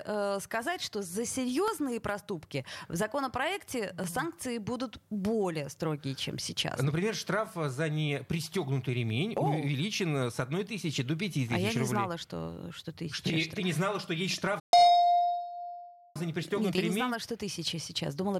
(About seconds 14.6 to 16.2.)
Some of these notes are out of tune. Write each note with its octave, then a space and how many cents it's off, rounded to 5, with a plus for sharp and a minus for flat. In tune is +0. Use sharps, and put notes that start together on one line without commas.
F5 +10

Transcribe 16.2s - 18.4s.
за Нет, непристегнутый я не ремень? знала, что тысяча сейчас. Думала